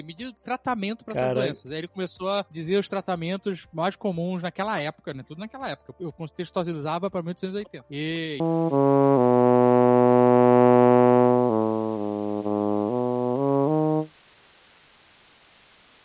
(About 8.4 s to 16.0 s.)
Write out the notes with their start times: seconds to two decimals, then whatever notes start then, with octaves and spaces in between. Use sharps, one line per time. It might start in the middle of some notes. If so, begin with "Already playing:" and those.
Already playing: E3
8.71 C#3
9.17 B2
11.50 A2
11.97 G#2
12.43 G#2
12.90 B2
13.37 C#3
13.67 D#3